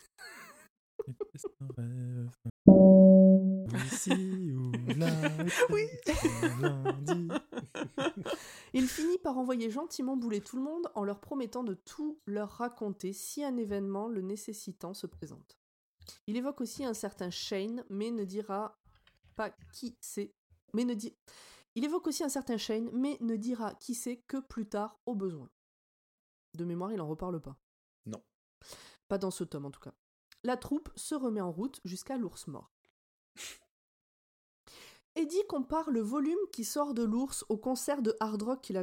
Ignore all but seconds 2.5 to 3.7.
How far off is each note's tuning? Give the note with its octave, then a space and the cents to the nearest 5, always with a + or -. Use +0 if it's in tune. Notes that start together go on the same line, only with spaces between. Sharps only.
F#3 +45